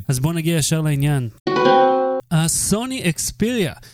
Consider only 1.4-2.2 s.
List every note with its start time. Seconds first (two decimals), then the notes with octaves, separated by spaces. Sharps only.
1.47 F#4
1.56 B4
1.65 C4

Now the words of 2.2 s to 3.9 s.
הסוני אקספיריה,